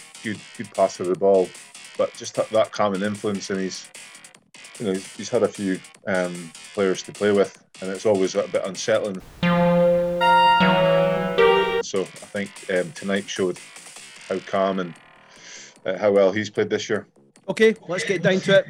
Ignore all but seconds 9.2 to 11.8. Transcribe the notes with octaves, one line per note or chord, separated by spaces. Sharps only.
F3
F5 A#5
E3 F#3
G4 A#4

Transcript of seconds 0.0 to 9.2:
good good passer of the ball, but just that, that calming influence, and he's you know he's, he's had a few um, players to play with, and it's always a bit unsettling.